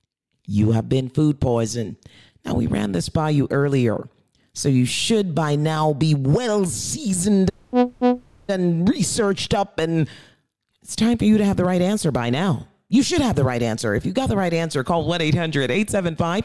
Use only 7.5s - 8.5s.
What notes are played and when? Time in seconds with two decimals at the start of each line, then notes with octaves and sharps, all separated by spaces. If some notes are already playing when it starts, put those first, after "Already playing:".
7.73 B3
8.02 B3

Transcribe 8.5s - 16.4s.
and researched up, and it's time for you to have the right answer by now. You should have the right answer. If you got the right answer, call 1 800 875